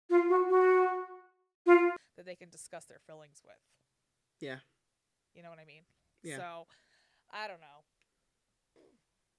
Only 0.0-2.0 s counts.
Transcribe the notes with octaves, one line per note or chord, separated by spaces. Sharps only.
F4
F#4
F#4
F4